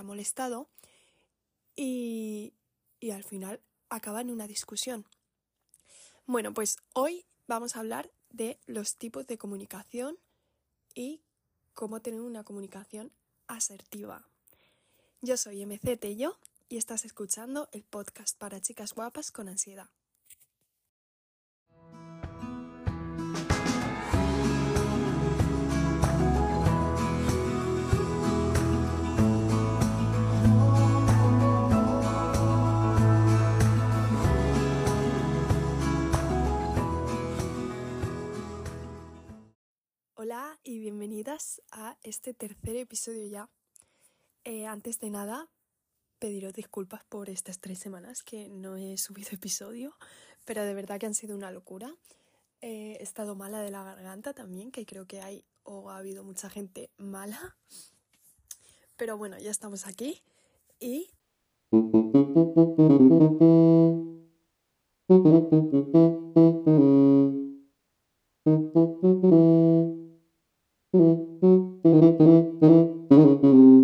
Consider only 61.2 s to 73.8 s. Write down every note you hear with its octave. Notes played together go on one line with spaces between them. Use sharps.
A2
A2
C#3
E3
E3
D#3
C#3
C3
E3
D#3
E3
F#3
D#3
E3
D#3
C#3
E3
E3
D#3
C#3
D#3
E3
F#3
F#3
E3
F#3
E3
F#3
E3
D#3
E3
D#3
E3
D#3
E3
C#3
D#3
C#3
C#3
C3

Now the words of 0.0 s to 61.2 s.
ha molestado y, y al final acaba en una discusión. Bueno, pues hoy vamos a hablar de los tipos de comunicación y cómo tener una comunicación asertiva. Yo soy MC Tello y estás escuchando el podcast para chicas guapas con ansiedad. Y bienvenidas a este tercer episodio ya. Eh, antes de nada, pediros disculpas por estas tres semanas que no he subido episodio, pero de verdad que han sido una locura. he estado mala de la garganta también, que creo que hay o ha habido mucha gente mala. Pero bueno, ya estamos aquí y